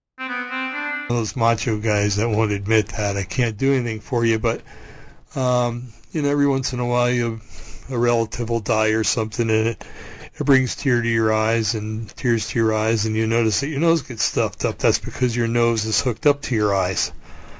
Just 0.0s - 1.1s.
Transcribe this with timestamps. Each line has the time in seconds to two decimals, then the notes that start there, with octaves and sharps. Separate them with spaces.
0.19 C4
0.28 B3
0.50 C4
0.73 D4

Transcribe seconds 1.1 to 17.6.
of those macho guys that won't admit that, I can't do anything for you. But um, you know, every once in a while, you a relative will die or something, and it it brings tear to your eyes and tears to your eyes, and you notice that your nose gets stuffed up. That's because your nose is hooked up to your eyes.